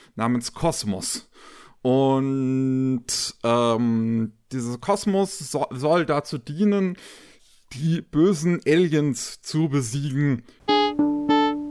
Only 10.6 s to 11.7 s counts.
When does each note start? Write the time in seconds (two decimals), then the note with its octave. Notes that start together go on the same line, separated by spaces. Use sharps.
10.69 D4 G#4
10.99 D4
11.29 D4 A4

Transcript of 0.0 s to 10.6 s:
namens Kosmos. Und ähm, dieser Kosmos so, soll dazu dienen, die bösen Aliens zu besiegen,